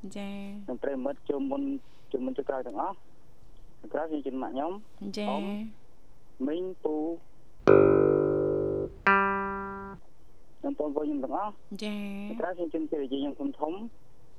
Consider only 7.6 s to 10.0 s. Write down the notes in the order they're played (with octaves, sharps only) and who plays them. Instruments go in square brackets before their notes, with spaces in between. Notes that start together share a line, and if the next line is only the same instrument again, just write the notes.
[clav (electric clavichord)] G1
G3